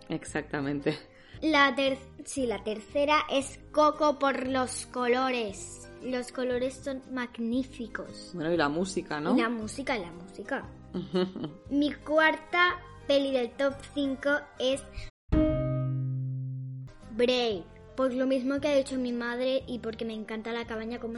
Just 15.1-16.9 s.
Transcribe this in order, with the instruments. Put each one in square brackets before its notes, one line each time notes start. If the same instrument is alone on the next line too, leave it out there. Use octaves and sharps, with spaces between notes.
[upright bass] C3 [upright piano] D#4